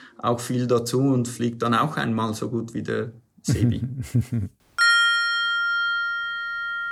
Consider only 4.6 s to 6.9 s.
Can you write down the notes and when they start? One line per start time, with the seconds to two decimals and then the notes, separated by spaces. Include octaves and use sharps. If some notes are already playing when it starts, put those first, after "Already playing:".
4.78 F6 A#6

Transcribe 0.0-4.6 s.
auch viel dazu und fliege dann auch einmal so gut wie der Sebi.